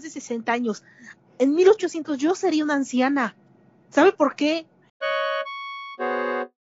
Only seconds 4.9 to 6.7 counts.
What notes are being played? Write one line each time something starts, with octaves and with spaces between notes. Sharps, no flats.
C#5 D#5 C#6 F#6
C#6
B3 F#4 G#4 C5 C#5